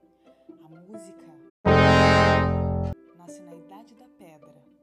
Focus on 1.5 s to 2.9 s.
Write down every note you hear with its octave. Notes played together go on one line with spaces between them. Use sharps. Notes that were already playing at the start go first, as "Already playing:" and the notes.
F1 G#3 C4 D#4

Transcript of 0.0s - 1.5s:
A música